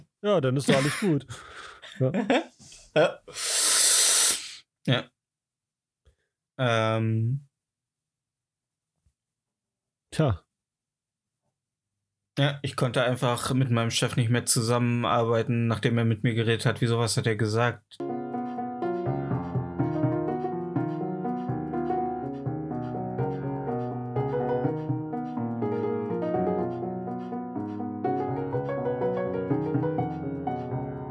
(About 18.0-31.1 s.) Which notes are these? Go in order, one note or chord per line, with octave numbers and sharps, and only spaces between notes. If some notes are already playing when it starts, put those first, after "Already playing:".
Already playing: C#3 F4
B3
B3
B3
F#3 F4
C#2
F2
F2
D#3 F4
D#4
D#3
F4
B3 F#4
F#4
F3
D#3 F4
F#3
B3
D#2
B3 F4
F#4
B3
C#3
D#2
B2
F#3
C#2 A#4
C#3
B2 A#4
B2
C#2 G#4
B4
B2
B4
D#3 A#4
D#3
B3
A#2
G#2 G#4
A#4
A#3 G#4
F3 A#4
D#4
F#2 F#4
G#4
B2 F4
F#3
B3
B3
G#2
B3
C#3 F#4
G#4
C#2
A#4
C#2 B4
C#5
B2
B4
F#3 B4
C#5
F#2
A#4
D#3 G#4
A#4
D#3
B4
F2 F#5
C#3
B2 F#5
C#2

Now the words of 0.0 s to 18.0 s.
Ja, dann ist doch alles gut. Ja. Ja. ja. Ähm, Tja, ja, ich konnte einfach mit meinem Chef nicht mehr zusammenarbeiten, nachdem er mit mir geredet hat. Wieso, was hat er gesagt?